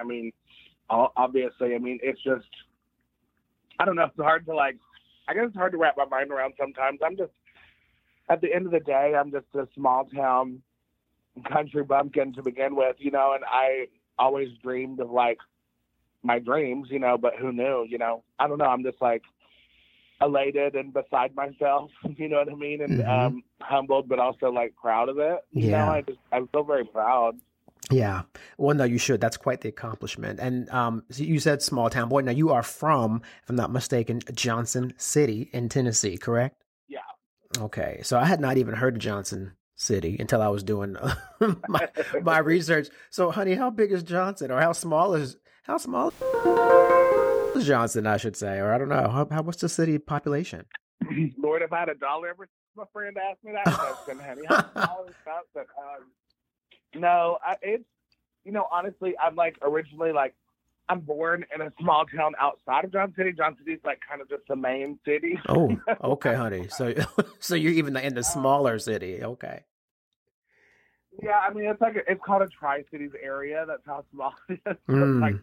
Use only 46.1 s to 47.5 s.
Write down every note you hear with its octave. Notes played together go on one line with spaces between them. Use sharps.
C5
A#4
F4
A#4
C5
C5
G#4
A#4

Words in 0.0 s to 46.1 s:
I mean, obviously, I mean, it's just I don't know. It's hard to like. I guess it's hard to wrap my mind around sometimes. I'm just at the end of the day, I'm just a small town country bumpkin to begin with, you know, and I always dreamed of like my dreams, you know, but who knew, you know? I don't know. I'm just like elated and beside myself, you know what I mean? And mm-hmm. um humbled but also like proud of it. You yeah. know, I just I feel very proud. Yeah. Well, no, you should. That's quite the accomplishment. And um, so you said small town boy. Now you are from, if I'm not mistaken, Johnson City in Tennessee, correct? Yeah. Okay. So I had not even heard of Johnson City until I was doing my, my research. So, honey, how big is Johnson, or how small is how small